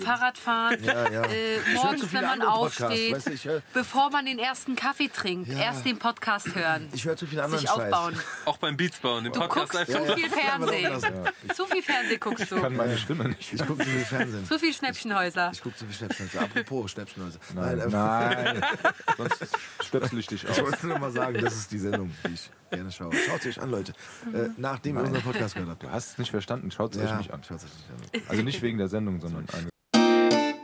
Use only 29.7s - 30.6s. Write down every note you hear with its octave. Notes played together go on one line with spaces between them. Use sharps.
A#3 C4 D#4 F4
D4 A4